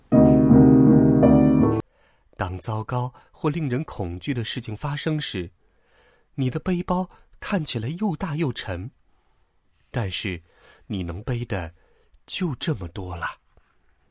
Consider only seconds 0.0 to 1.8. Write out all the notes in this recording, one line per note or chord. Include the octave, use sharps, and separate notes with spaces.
D2 C3 D#3 D#5
D2 C3 D#3
D2 C3 D#3
D2 C3 D#3 D5
A2 A3